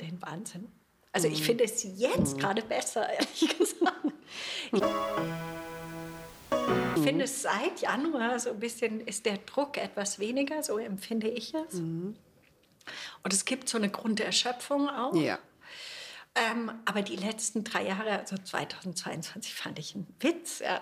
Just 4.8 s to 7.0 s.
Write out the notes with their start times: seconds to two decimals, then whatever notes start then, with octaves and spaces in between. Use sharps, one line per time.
4.81 G#3 D#4 E4 C#5
5.17 E3
6.52 B3 D#4 C#5
6.68 C2 B2 F#3 A3 B3